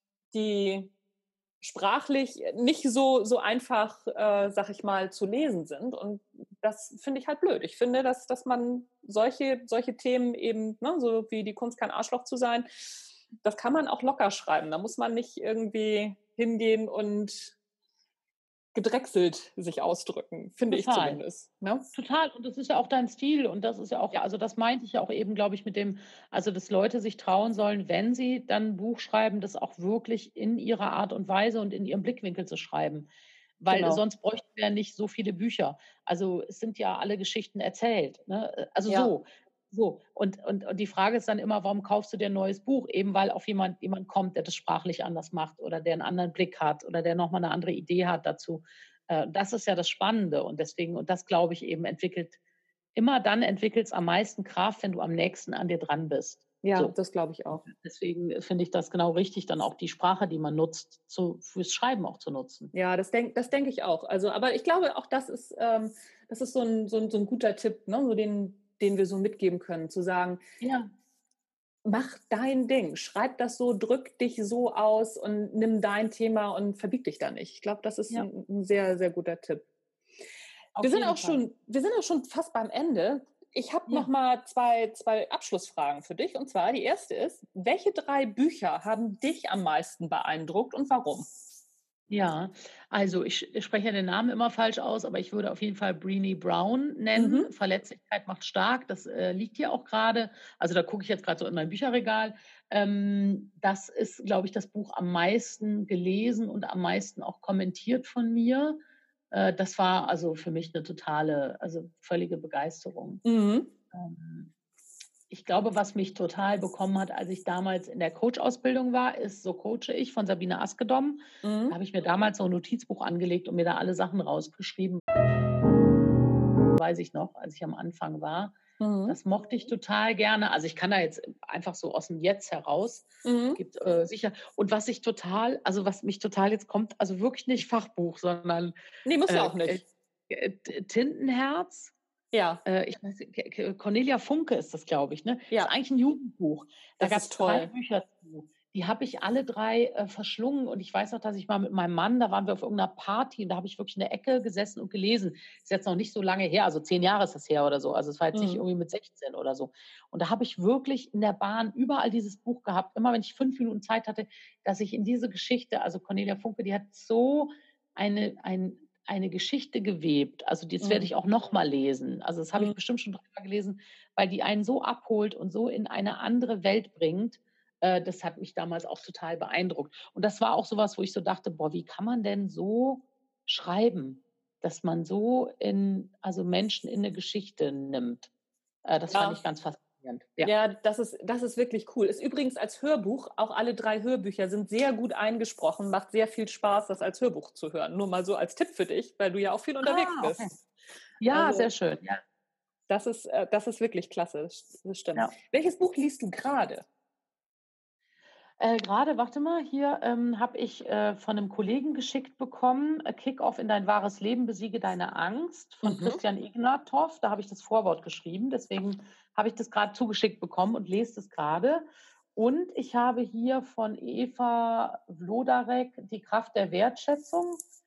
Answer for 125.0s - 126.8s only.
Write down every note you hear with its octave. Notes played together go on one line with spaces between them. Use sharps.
E5
E1 D#5
D#2 D#3 G#3 C#4
E1
D#3 G#3 C#4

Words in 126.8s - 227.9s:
weiß ich noch, als ich am Anfang war. Mhm. Das mochte ich total gerne. Also ich kann da jetzt einfach so aus dem Jetzt heraus. Mhm. Gibt äh, sicher. Und was ich total, also was mich total jetzt kommt, also wirklich nicht Fachbuch, sondern nee, muss ja äh, auch nicht. Äh, Tintenherz ja. Äh, ich weiß, Cornelia Funke ist das, glaube ich. Ne? Ja. Das ist eigentlich ein Jugendbuch. Da gab es drei Bücher zu. Die habe ich alle drei äh, verschlungen und ich weiß noch, dass ich mal mit meinem Mann, da waren wir auf irgendeiner Party und da habe ich wirklich in der Ecke gesessen und gelesen. Ist jetzt noch nicht so lange her, also zehn Jahre ist das her oder so. Also es war jetzt mhm. nicht irgendwie mit 16 oder so. Und da habe ich wirklich in der Bahn überall dieses Buch gehabt. Immer wenn ich fünf Minuten Zeit hatte, dass ich in diese Geschichte, also Cornelia Funke, die hat so eine, ein eine Geschichte gewebt. Also das mhm. werde ich auch noch mal lesen. Also das habe ich mhm. bestimmt schon dreimal gelesen, weil die einen so abholt und so in eine andere Welt bringt. Äh, das hat mich damals auch total beeindruckt. Und das war auch sowas, wo ich so dachte, boah, wie kann man denn so schreiben, dass man so in also Menschen in eine Geschichte nimmt? Äh, das ja. fand ich ganz faszinierend. Ja. ja, das ist, das ist wirklich cool. Ist übrigens als Hörbuch, auch alle drei Hörbücher sind sehr gut eingesprochen, macht sehr viel Spaß, das als Hörbuch zu hören. Nur mal so als Tipp für dich, weil du ja auch viel unterwegs ah, okay. bist. Ja, also, sehr schön. Ja. Das ist, äh, das ist wirklich klasse. Das stimmt. Ja. Welches Buch liest du gerade? Äh, Gerade, warte mal, hier ähm, habe ich äh, von einem Kollegen geschickt bekommen, äh, Kick-Off in dein wahres Leben, besiege deine Angst von mhm. Christian Ignatov. Da habe ich das Vorwort geschrieben, deswegen habe ich das gerade zugeschickt bekommen und lese das gerade. Und ich habe hier von Eva Vlodarek die Kraft der Wertschätzung.